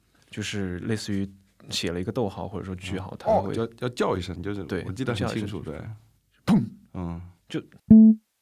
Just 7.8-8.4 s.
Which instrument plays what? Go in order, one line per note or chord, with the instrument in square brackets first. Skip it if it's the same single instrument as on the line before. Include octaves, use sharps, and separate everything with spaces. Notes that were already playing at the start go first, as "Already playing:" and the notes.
[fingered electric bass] A3